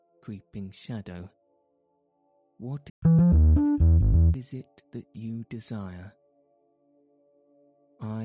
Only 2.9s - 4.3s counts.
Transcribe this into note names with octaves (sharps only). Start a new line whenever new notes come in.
E3
F3
D#2
D4
E2
G#1
E2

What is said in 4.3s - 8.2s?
is it that you desire? I